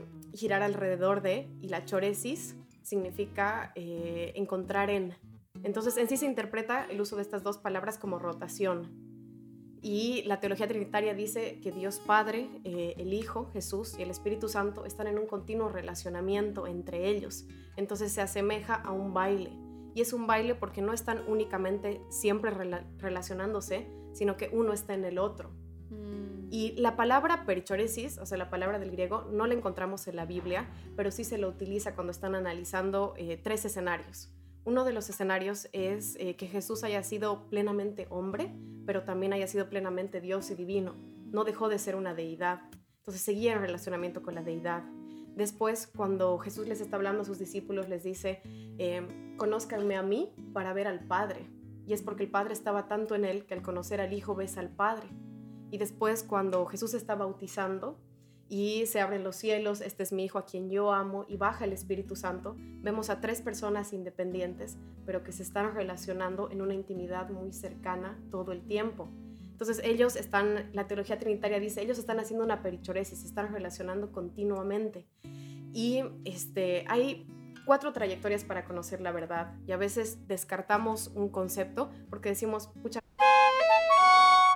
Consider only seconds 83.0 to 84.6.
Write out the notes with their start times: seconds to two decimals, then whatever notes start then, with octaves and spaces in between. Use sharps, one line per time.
83.20 C5 G#5
83.60 E5
83.69 A5
83.90 C#6
84.00 F#5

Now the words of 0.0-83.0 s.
girar alrededor de, y la choresis, significa eh, encontrar en. Entonces, en sí se interpreta el uso de estas dos palabras como rotación. Y la teología trinitaria dice que Dios Padre, eh, el Hijo, Jesús y el Espíritu Santo están en un continuo relacionamiento entre ellos. Entonces se asemeja a un baile. Y es un baile porque no están únicamente siempre relacionándose, sino que uno está en el otro. Y la palabra perichoresis, o sea, la palabra del griego, no la encontramos en la Biblia, pero sí se lo utiliza cuando están analizando eh, tres escenarios. Uno de los escenarios es eh, que Jesús haya sido plenamente hombre, pero también haya sido plenamente Dios y divino. No dejó de ser una deidad. Entonces seguía en relacionamiento con la deidad. Después, cuando Jesús les está hablando a sus discípulos, les dice, eh, conózcanme a mí para ver al Padre. Y es porque el Padre estaba tanto en él que al conocer al Hijo ves al Padre. Y después cuando Jesús está bautizando y se abren los cielos, este es mi Hijo a quien yo amo y baja el Espíritu Santo, vemos a tres personas independientes, pero que se están relacionando en una intimidad muy cercana todo el tiempo. Entonces ellos están, la teología trinitaria dice, ellos están haciendo una perichoresis, se están relacionando continuamente. Y este, hay cuatro trayectorias para conocer la verdad y a veces descartamos un concepto porque decimos, pucha,